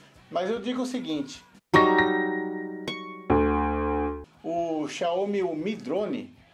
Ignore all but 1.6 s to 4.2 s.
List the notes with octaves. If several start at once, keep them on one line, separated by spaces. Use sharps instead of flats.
F#3 G3 D#4 A#5 C#6 A#6
A#6
C#6
D2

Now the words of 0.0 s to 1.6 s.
Mas eu digo o seguinte,